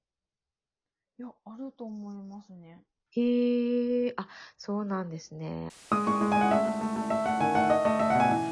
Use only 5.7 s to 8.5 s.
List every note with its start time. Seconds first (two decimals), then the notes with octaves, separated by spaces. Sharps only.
5.91 G#3 D#6
6.07 G#3 C#6
6.21 G#3
6.32 G#5
6.36 G#3
6.41 F#5
6.51 A3 E5
6.66 A3
6.81 A3
6.96 A3
7.10 A3 E5
7.26 A3 F#5
7.40 D#3 G#5
7.55 A3 F#5
7.70 A3 D#5
7.85 A3 D#5
7.99 A3 E5
8.10 F#5
8.15 B2
8.20 G#5
8.30 E3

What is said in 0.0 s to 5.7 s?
いや、あると思いますね。へえ、あ、そうなんですね。